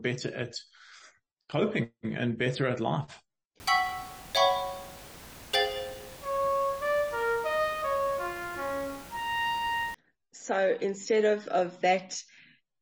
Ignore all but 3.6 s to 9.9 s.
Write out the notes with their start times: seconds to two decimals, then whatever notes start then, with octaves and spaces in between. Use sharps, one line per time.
3.67 F#5 G5 C#6 E6 B6 F#7
4.35 C#5 E5 F#5 G5 B5 C#6
5.53 G#4 C5 F5 G5 A6 F#7
6.23 C#5
6.81 D5
7.12 A#4
7.45 D#5
7.84 C#5
8.18 F4
8.57 C#4
9.11 A#5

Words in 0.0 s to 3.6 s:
better at coping and better at life.